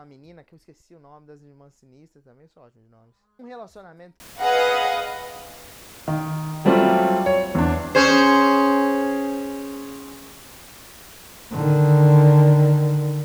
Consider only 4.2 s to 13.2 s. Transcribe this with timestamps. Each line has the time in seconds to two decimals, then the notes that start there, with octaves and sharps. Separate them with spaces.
4.40 G#4 B4 D#5 F5 F#5
6.08 D#3
6.65 F#3 G3 A3 C4 F4 G4
7.26 C#5
7.55 E2 D4
7.95 C#4 G#4 C5
11.52 D3 D#3